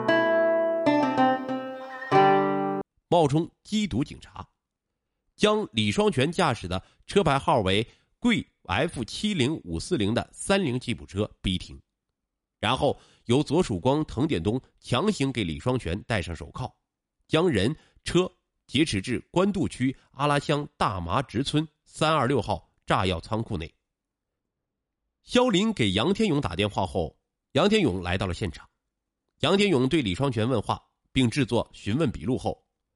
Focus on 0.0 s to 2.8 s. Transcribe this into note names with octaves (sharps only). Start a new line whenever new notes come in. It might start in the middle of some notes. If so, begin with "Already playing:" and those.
Already playing: B2 A3
E4
D4
C4
C4
C4
D3 G3 G4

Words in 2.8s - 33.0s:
冒充缉毒警察，将李双全驾驶的车牌号为。贵 F 七零五四零的三菱吉普车逼停，然后由左曙光、滕典东强行给李双全戴上手铐，将人车劫持至官渡区阿拉乡大麻直村三二六号炸药仓库内。肖林给杨天勇打电话后，杨天勇来到了现场。杨天勇对李双全问话，并制作询问笔录后，